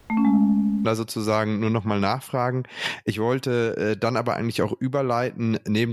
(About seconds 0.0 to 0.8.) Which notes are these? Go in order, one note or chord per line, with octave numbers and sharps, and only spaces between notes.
A3
C#4
G#3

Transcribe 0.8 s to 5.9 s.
da sozusagen nur nochmal nachfragen. Ich wollte äh, dann aber eigentlich auch überleiten, neben